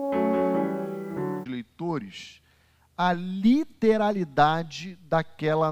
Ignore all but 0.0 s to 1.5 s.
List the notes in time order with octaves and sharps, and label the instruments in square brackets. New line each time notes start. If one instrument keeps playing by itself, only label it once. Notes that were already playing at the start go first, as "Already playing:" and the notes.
Already playing: [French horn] C#4
[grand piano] F#3 A3
F#3 A3
E3 G3
E3
D3 F#3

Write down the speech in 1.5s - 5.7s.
leitores a literalidade daquela